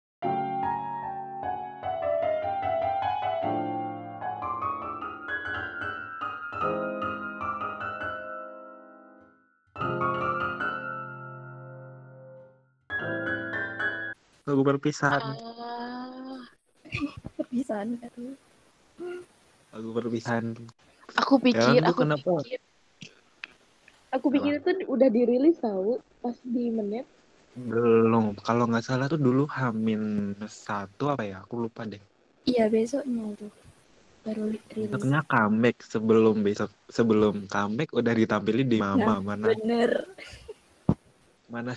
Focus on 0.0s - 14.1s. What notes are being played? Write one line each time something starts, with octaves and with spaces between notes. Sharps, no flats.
C#3 F#3 A3 F5 G5
G#5 A#5
G5 A5
F#5 G#5
E5 F#5
D5 E5
D#5 F5
F5 G5
E5 F#5
F5 G5
F#5 G#5
E5 F#5
A2 F3 A3 D4 F5 G5
F#5 G#5
C6 D6
C#6 D#6
D6 E6
D#6 F6
F#6 G#6
F#6
F6 G6
E6 F#6
D#6 F6
E6
E3 G#3 C4 D#4 D#6 F6
D#6 F6
D6 E6
D#6 F6
E6 F#6
E6 F#6
E6
C3 F3 G#3 D#6 F6
C#6 D#6
F6
D6 E6
D#6 F6
E6 F#6
G#6
A2 E3 G3 C4 E4 F6 G6
F#6 G#6
G6 A6
F#6 G#6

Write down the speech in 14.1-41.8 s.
lagu perpisahan, Ah, Perpisahan kan. Lagu perpisahan. aku pikir, Ya, aku kenapa? pikir. Aku pikir itu udah dirilis tahu pas di menit. Belum, kalau nggak salah tuh dulu Hamin satu apa ya? Aku lupa deh. Iya besoknya itu baru li- rilis. Besoknya comeback sebelum besok sebelum comeback udah ditampilin di Mama Nah, mana Bener. mana